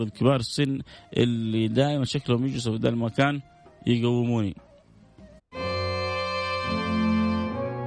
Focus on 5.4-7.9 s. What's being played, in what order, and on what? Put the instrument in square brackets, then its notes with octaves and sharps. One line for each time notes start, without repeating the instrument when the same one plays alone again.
[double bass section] F#2 [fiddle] C5 D5
[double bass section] F2 A3
B2 C#4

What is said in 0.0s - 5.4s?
الكبار السن اللي دائما شكلهم يجلسوا في ذا المكان يقوموني.